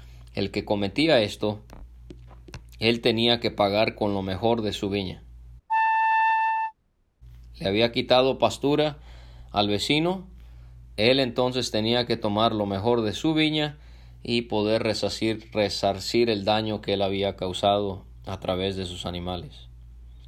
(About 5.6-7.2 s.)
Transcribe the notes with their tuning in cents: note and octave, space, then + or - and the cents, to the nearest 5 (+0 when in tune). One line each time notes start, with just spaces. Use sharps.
A5 +15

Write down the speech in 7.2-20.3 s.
Le había quitado pastura al vecino, él entonces tenía que tomar lo mejor de su viña y poder resarcir, resarcir el daño que él había causado a través de sus animales.